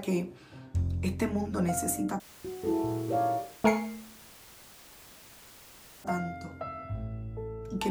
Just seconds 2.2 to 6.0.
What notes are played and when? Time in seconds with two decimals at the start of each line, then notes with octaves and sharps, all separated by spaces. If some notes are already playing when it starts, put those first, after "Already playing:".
2.45 F#4
2.64 E4 F#4 G#4 A4
2.84 A#2
3.08 D#4 G4 A#4 C#5 D5 F5
3.64 A3 A#4 G#5 C7 C#7